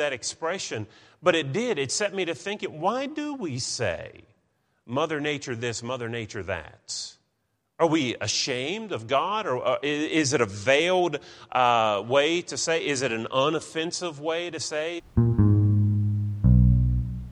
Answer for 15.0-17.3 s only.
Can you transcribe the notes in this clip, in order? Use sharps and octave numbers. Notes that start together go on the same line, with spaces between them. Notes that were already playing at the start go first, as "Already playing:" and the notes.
A#2
G#2
B1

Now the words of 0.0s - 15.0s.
that expression. But it did. It set me to thinking, why do we say Mother Nature this, Mother Nature that? Are we ashamed of God? Or uh, is it a veiled uh, way to say? Is it an unoffensive way to say